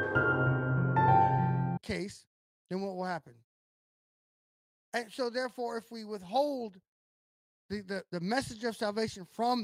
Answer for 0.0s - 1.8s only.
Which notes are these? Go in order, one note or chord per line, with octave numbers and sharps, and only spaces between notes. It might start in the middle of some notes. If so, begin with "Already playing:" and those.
Already playing: G6
C3 F6
C3
F3
A5
C3 G5
F3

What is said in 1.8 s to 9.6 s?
case, then what will happen? And so, therefore, if we withhold the, the, the message of salvation from